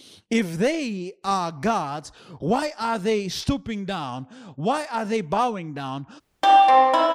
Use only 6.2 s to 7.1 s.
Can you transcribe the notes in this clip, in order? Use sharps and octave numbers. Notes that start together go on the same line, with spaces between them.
G4
C4
E4